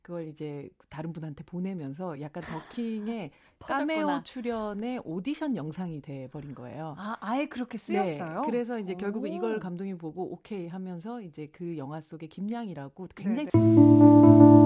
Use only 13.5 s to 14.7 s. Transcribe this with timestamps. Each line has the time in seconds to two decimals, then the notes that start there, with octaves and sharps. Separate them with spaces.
13.54 A2 A3 E4
13.77 D4
14.01 D4
14.23 A2 A3 E4
14.40 D4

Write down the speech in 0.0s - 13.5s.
그걸 이제 다른 분한테 보내면서 약간 더킹의 까메오 출연의 오디션 영상이 돼 버린 거예요. 아, 아예 그렇게 쓰였어요? 네. 그래서 이제 결국은 이걸 감독이 보고 오케이 하면서 이제 그 영화 속의 김양이라고 굉장히 네네.